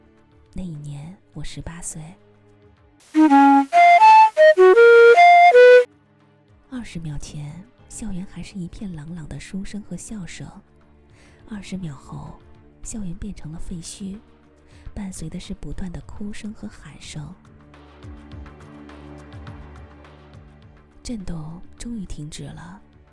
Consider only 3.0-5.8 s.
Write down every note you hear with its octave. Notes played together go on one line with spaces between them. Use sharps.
D#4
C#4
F5
A5
D#5
F#4
A#4
F5
B4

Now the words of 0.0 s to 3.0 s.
那一年我十八岁。